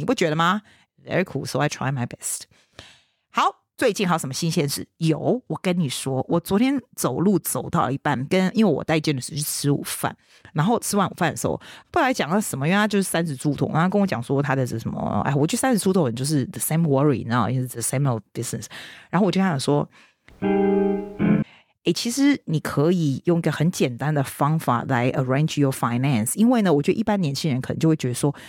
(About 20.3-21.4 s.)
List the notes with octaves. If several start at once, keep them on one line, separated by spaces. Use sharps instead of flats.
G3 D#4 G4 G#4
D3 F3 G#3 A3 C5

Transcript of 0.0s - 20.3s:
你不觉得吗？Very cool, so I try my best. 好，最近还有什么新鲜事？有，我跟你说，我昨天走路走到一半，跟因为我带 j e n n 去吃午饭，然后吃完午饭的时候，不来讲了什么，因为他就是三十出头，然后跟我讲说他的是什么，哎，我觉得三十出头人就是 the same worry，你知道，因为 the same of business，然后我就跟他说。